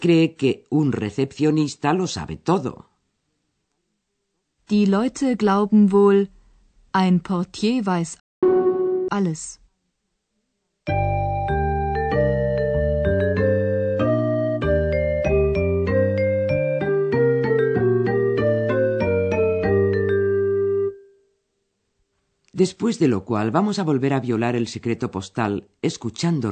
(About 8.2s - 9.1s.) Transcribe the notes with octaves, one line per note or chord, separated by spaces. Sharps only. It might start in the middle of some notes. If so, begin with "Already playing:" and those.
F#4